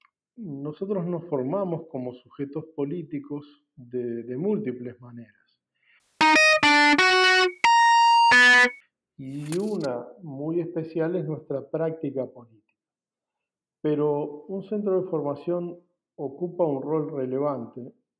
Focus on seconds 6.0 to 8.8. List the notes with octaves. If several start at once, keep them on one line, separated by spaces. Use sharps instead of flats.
D#4
D#5
D4
F#4
A#5
B3